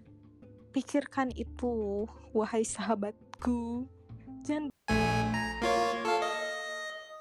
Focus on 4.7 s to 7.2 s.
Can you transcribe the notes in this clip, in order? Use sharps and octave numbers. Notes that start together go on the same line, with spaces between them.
A#1 A3 G#5
A#5
A#3 F4 C#5
A4 F5
D#5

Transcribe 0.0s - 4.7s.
Pikirkan itu wahai sahabatku. Jangan